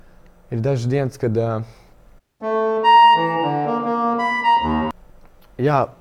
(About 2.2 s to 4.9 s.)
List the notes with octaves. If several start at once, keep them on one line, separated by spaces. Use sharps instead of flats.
A3
A#5
E3
D3
A#3
A#3
B5
A#5
D#2